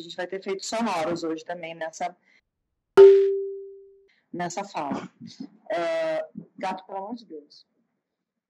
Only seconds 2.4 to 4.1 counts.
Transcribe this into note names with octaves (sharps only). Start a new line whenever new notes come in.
G4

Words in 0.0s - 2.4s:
A gente vai ter feito sonoros hoje também nessa,